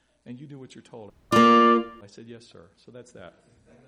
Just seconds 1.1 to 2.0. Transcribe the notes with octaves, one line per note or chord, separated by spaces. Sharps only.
A#3 F4 D5